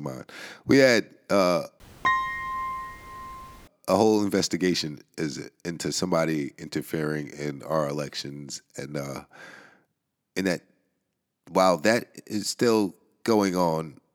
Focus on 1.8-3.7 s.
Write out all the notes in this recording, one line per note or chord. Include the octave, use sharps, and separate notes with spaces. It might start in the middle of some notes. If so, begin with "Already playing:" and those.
C6 A#6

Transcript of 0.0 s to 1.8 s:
mind, we had uh,